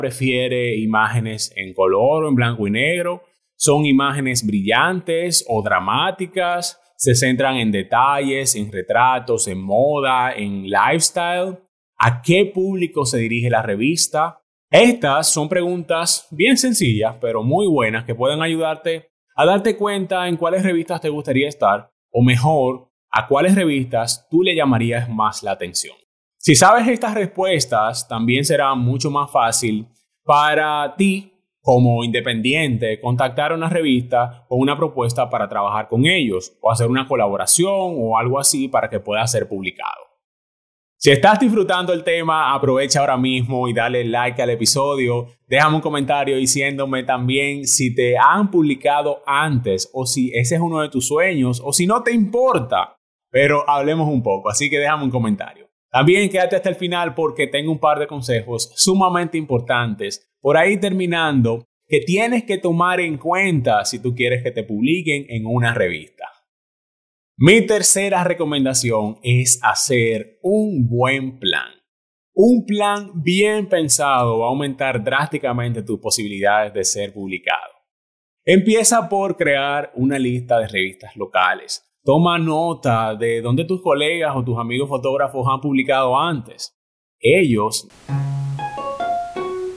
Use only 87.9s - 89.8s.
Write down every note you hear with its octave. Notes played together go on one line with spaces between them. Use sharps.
C#3
G#5
C#5
F5
F#4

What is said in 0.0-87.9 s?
prefiere imágenes en color o en blanco y negro? ¿Son imágenes brillantes o dramáticas? ¿Se centran en detalles, en retratos, en moda, en lifestyle? ¿A qué público se dirige la revista? Estas son preguntas bien sencillas, pero muy buenas que pueden ayudarte a darte cuenta en cuáles revistas te gustaría estar, o mejor, a cuáles revistas tú le llamarías más la atención. Si sabes estas respuestas, también será mucho más fácil para ti como independiente contactar a una revista con una propuesta para trabajar con ellos o hacer una colaboración o algo así para que pueda ser publicado. Si estás disfrutando el tema, aprovecha ahora mismo y dale like al episodio. Déjame un comentario diciéndome también si te han publicado antes o si ese es uno de tus sueños o si no te importa. Pero hablemos un poco, así que déjame un comentario. También quédate hasta el final porque tengo un par de consejos sumamente importantes. Por ahí terminando, que tienes que tomar en cuenta si tú quieres que te publiquen en una revista. Mi tercera recomendación es hacer un buen plan. Un plan bien pensado va a aumentar drásticamente tus posibilidades de ser publicado. Empieza por crear una lista de revistas locales. Toma nota de dónde tus colegas o tus amigos fotógrafos han publicado antes. Ellos